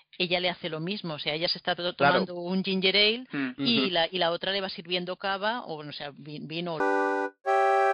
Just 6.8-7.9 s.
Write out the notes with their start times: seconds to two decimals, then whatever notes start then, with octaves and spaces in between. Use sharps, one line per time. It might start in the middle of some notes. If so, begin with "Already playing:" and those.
Already playing: D4 G4 B4
7.46 G4 C#5 E5 G5